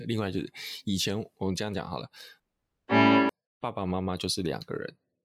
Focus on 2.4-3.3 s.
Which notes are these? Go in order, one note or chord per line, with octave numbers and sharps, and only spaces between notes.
A2 G3 C#4